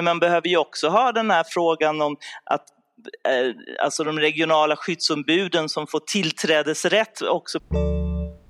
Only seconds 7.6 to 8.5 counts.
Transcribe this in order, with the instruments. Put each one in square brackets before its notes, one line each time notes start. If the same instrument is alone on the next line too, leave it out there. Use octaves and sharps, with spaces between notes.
[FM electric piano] D2 F3 A4 D5